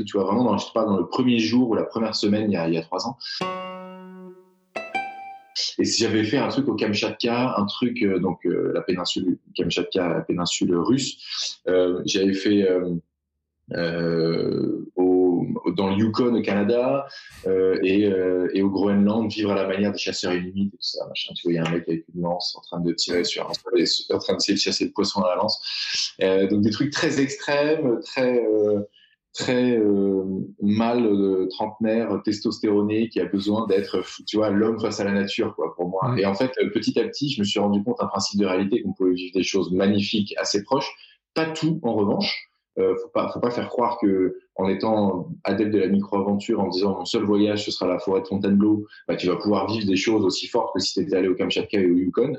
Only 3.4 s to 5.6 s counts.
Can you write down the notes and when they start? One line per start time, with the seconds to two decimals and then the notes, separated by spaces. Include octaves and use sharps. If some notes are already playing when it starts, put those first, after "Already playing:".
3.41 F#3
4.76 E5
4.95 G5